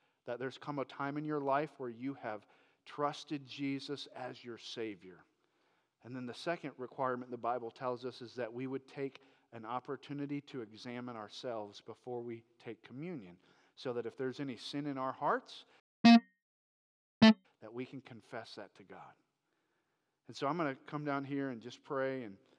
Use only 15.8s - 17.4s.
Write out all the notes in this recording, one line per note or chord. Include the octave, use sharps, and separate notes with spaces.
A#3
A3